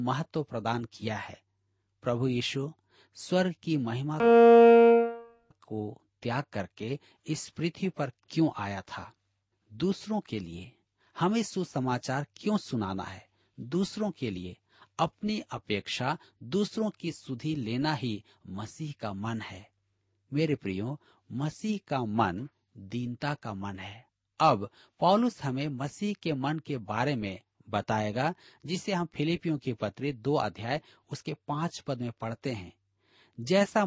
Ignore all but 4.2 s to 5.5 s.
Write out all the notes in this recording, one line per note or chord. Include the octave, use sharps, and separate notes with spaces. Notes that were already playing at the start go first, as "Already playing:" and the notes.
Already playing: A#3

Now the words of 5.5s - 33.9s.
को त्याग करके इस पृथ्वी पर क्यों आया था? दूसरों के लिए हमें सुसमाचार क्यों सुनाना है? दूसरों के लिए अपनी अपेक्षा दूसरों की सुधि लेना ही मसीह का मन है। मेरे प्रियो, मसीह का मन दीनता का मन है। अब पॉलुस हमें मसीह के मन के बारे में बताएगा, जिसे हम फिलिपियों की पत्री दो अध्याय, उसके पाँच पद में पढ़ते हैं। जैसा